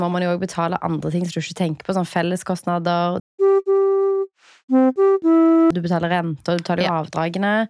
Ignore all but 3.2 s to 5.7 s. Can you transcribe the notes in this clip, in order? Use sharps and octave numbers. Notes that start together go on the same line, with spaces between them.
G4
G4
C4
G4
E4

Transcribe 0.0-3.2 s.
må man jo også betale andre ting som du ikke tenker på, sånn felleskostnader,